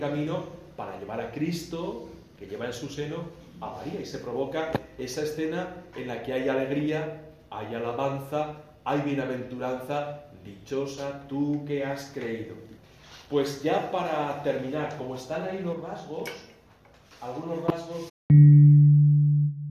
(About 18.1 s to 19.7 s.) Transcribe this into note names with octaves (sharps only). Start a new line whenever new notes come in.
D3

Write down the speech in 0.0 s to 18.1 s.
camino para llevar a Cristo, que lleva en su seno, a María. Y se provoca esa escena en la que hay alegría, hay alabanza, hay bienaventuranza, dichosa tú que has creído. Pues ya para terminar, como están ahí los rasgos, algunos rasgos